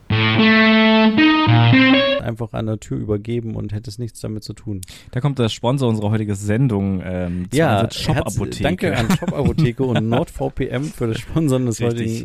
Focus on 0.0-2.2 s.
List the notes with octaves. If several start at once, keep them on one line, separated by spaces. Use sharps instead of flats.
A2
A3
D#4
A#2
C4
C#5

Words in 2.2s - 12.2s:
einfach an der Tür übergeben und hättest nichts damit zu tun. Da kommt der Sponsor unserer heutigen Sendung, ähm, Ja, Shop Apotheke. danke an Shop Apotheke und NordVPM für das Sponsoren des Richtig.